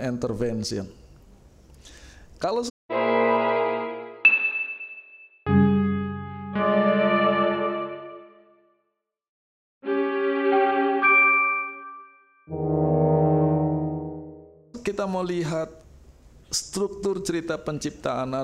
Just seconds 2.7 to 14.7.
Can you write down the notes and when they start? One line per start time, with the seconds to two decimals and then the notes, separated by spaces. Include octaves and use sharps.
2.91 A#2 A#3 E4 G#4 B4 C5 B5
4.25 E7
5.46 F#2 C#3 G3 G#4
6.55 G#3 F4 A4 D5 D#5
9.84 C#4 G4
10.52 G5
11.02 D6 G6 D7
12.51 E2 D#3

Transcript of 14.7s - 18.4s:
kita mau lihat struktur cerita penciptaan